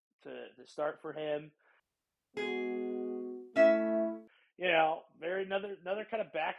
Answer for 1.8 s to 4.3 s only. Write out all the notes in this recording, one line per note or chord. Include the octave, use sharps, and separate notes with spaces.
G#3 B3 F#4 G#4
A3 C#4 E4 E5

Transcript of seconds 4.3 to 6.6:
You know, very another another kind of back